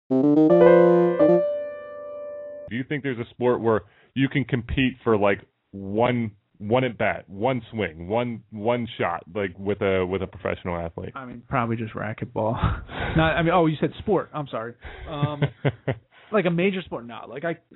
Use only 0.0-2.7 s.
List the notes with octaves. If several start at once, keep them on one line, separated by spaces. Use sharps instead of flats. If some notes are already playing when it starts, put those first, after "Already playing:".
C3
D3
D#3
F3 D5
B4
C5
D#3 D5
F3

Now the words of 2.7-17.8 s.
Do you think there's a sport where you can compete for like one one at bat, one swing, one one shot, like with a with a professional athlete? I mean, probably just racquetball. Not, I mean, oh, you said sport. I'm sorry. Um, like a major sport, not Like I,